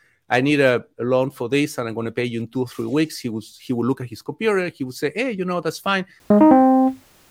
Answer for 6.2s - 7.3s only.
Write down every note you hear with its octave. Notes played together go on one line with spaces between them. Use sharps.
G#3
D#4
C4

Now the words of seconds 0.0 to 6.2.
I need a, a, loan for this and I'm going to pay you in two or three weeks. He was he would look at his computer. He would say, hey, you know, that's fine.